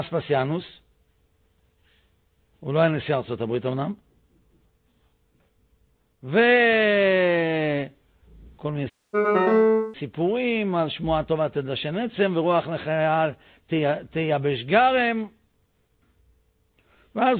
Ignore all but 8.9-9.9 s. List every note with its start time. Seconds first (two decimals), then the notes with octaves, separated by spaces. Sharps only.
9.13 G#3
9.24 G#3
9.35 F#3
9.46 A3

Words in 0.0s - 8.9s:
אספסיאנוס. הוא לא היה נשיא ארצות הברית אמנם. וכל מיני